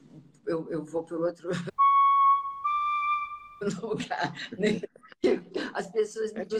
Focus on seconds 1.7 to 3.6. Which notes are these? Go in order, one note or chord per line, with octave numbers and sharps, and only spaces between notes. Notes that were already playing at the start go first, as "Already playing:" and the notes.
C#6
D6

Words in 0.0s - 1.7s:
Eu, eu vou para outro